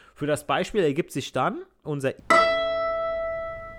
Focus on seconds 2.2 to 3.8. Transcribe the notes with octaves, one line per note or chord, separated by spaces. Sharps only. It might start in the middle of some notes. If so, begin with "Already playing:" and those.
E5